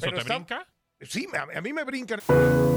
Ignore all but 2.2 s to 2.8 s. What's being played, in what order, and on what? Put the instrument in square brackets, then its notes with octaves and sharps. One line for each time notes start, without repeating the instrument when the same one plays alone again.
[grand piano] E2 C#3 E3 B4 B5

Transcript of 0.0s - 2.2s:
eso te brinca? Sí, a, mí me brincan